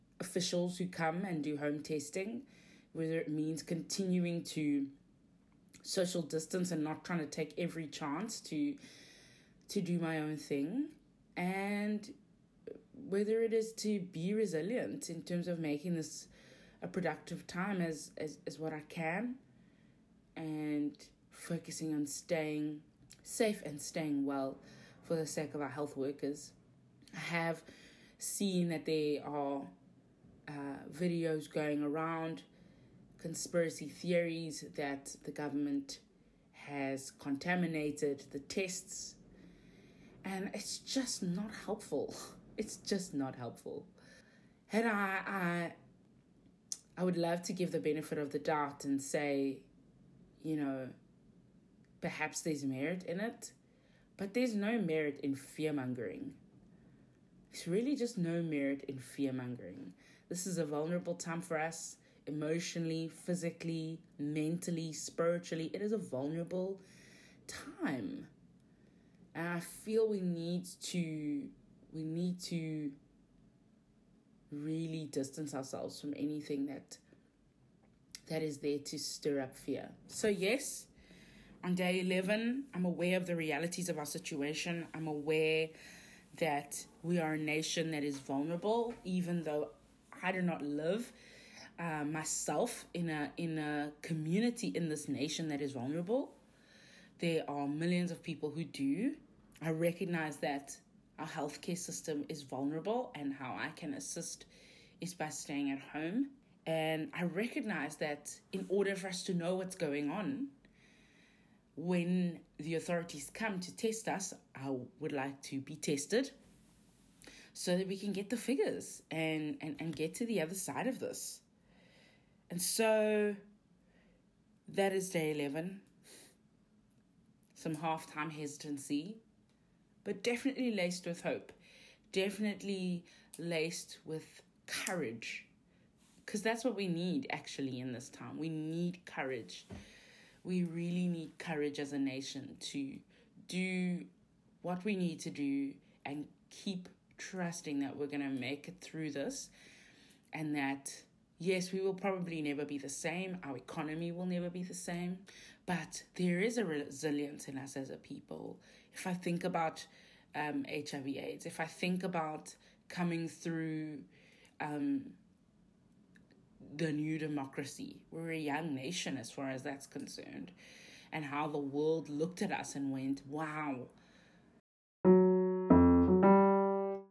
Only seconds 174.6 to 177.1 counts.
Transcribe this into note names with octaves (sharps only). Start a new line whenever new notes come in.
F#3
F2
F#3
G3